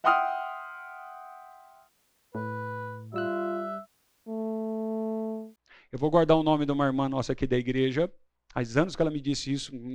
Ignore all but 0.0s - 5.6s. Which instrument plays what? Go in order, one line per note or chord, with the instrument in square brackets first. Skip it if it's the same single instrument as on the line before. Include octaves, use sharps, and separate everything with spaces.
[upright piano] E5 F#5 G5 C6 D#6 F6
[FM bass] A2 [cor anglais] B4
[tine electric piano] G3 E6 F#6 [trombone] F4 [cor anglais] E5
[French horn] A3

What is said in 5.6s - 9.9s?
Eu vou guardar o nome de uma irmã nossa aqui da igreja. Há anos que ela me disse isso,